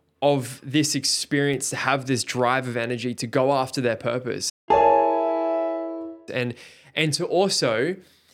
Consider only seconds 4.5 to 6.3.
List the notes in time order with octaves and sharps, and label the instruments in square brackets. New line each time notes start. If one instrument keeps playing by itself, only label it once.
[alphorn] E4 [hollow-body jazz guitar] G#4 [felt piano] A#4 C#5 [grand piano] G#5 A5